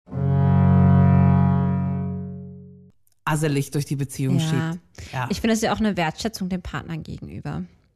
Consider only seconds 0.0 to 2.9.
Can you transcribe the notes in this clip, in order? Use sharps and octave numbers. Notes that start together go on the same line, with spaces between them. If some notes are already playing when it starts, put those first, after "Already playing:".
F#2 C#3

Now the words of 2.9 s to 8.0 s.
asselig durch die Beziehung Ja. schiebt. Ja. Ich finde es ja auch eine Wertschätzung dem Partner gegenüber.